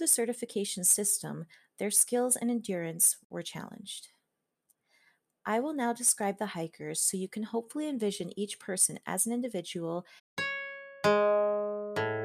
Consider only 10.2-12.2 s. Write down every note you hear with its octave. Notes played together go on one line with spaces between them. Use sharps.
C#5
G#3
A2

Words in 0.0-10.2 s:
the certification system, their skills and endurance were challenged. I will now describe the hikers so you can hopefully envision each person as an individual